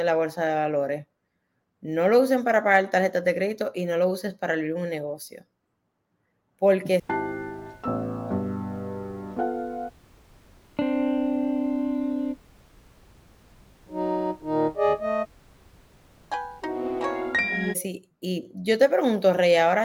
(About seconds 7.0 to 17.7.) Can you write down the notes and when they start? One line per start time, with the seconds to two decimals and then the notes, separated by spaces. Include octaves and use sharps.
7.09 G#1 E4 G4 A5 F#6 C7
7.84 A1 B3 E6
8.30 G2 B2
9.36 B3 F4 A4 F5 F#5
10.79 C4 D4
13.90 F#3 D#4
14.43 A#2 D#3 D#4
14.77 D#2 G#4 D5 D#5
15.00 A3 D#5
16.32 B4 G5 G#5
16.64 B2 B3 C4 D#4 E4 F#4
17.01 E3 A#3 C#5 F5
17.35 F#3 G#3 G#6 A#6 D7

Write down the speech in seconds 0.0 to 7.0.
en la bolsa de valores no lo usen para pagar tarjetas de crédito y no lo uses para abrir un negocio. Porque